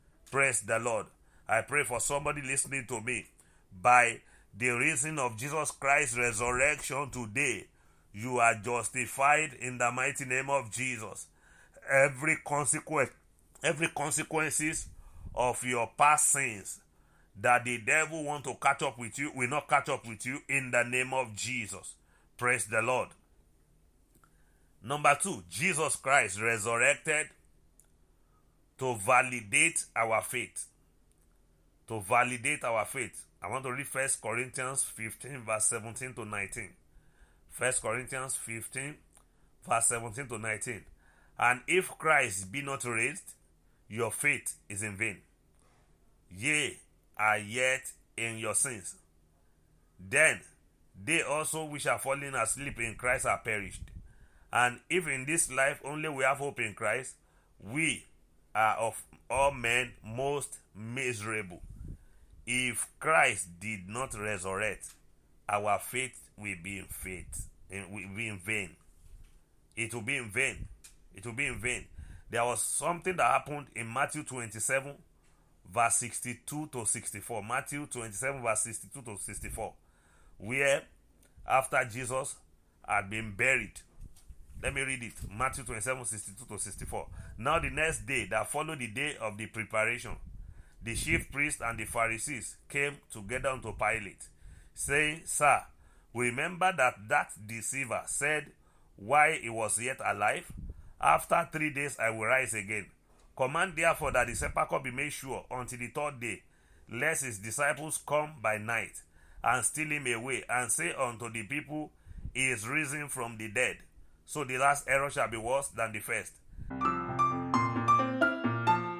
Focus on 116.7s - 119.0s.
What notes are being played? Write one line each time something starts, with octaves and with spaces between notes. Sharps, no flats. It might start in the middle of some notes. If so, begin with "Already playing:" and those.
Already playing: C2
D6
F3 E6
C3
D6
F2
A#2 C6
A#2
D6
C4
E4 F6
A#2
F3 A5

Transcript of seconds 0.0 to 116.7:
Praise the Lord. I pray for somebody listening to me by the reason of Jesus Christ's resurrection today, you are justified in the mighty name of Jesus. Every consequence, every consequences of your past sins that the devil want to catch up with you will not catch up with you in the name of Jesus. Praise the Lord. Number two, Jesus Christ resurrected to validate our faith. To validate our faith. I want to read First Corinthians 15, verse 17 to 19. First Corinthians 15, verse 17 to 19. And if Christ be not raised, your faith is in vain. Ye are yet in your sins. Then they also which are fallen asleep in Christ are perished. And if in this life only we have hope in Christ, we are of all men most miserable. If Christ did not resurrect, our faith will be in faith. It will be in vain. It will be in vain. It will be in vain. There was something that happened in Matthew 27, verse 62 to 64. Matthew 27, verse 62 to 64. Where after Jesus had been buried, let me read it. Matthew 27, 62 to 64. Now the next day that followed the day of the preparation, the chief priests and the Pharisees came together unto Pilate, saying, Sir, remember that that deceiver said, while he was yet alive, After three days I will rise again. Command therefore that the sepulchre be made sure until the third day, lest his disciples come by night and steal him away, and say unto the people, He is risen from the dead. So the last error shall be worse than the first.